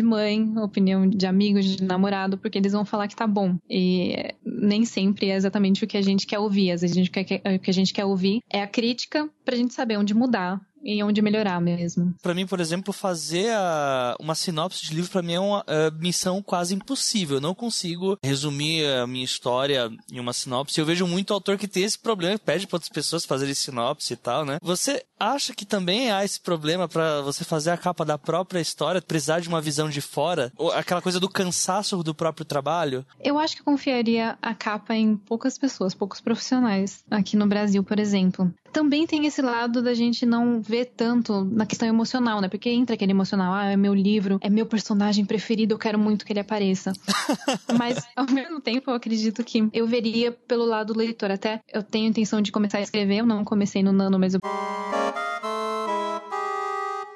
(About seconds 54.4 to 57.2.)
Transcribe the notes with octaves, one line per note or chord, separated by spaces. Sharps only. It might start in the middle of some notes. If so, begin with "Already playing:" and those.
G3 G#3 G4 C6
G#3 A#3 C#4 D5
D#5 F5
A3 C6 E6
G#3 E4 E5
G4 G#4